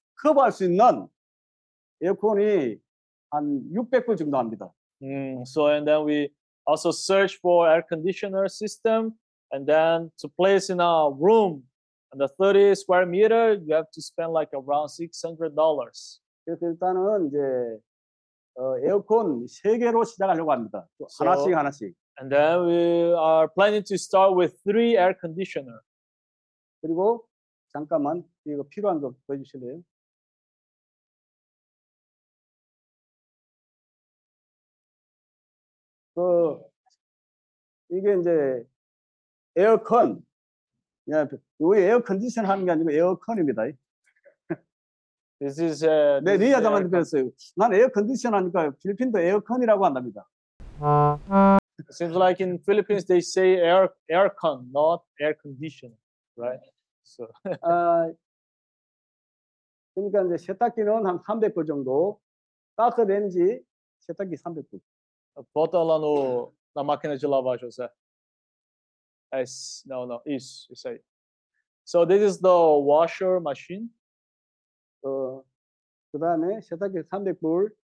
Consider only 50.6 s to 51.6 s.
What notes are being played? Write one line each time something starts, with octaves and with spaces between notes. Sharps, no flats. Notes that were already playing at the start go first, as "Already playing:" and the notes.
D3
G3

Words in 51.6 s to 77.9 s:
Seems like in Philippines they say air aircon, not air conditioner, right? So 아, 그러니까 이제 세탁기는 한 300불 정도, 렌지 세탁기 300불. bota lá no na máquina de lavar, José. É, esse- não, não, isso, isso aí. So this is the washer machine. 어, 그 다음에 세탁기 300불.